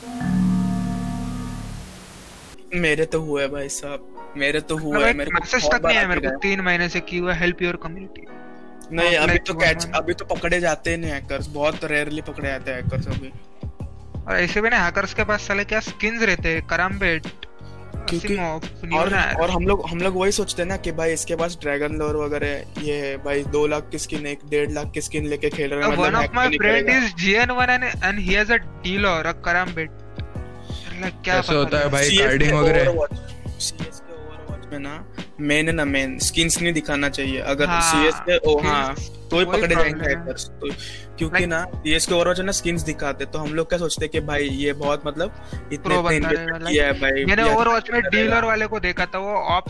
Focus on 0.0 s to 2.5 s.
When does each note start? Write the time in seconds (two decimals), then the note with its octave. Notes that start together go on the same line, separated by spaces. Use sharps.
0.02 A#3 B3
0.21 D1 D2 D3 F#3